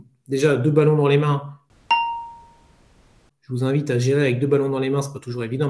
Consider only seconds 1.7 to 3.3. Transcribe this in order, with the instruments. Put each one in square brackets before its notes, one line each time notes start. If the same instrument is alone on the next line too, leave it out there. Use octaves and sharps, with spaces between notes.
[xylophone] A#5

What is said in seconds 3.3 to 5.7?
Je vous invite à gérer avec deux ballons dans les mains, c'est pas toujours évident,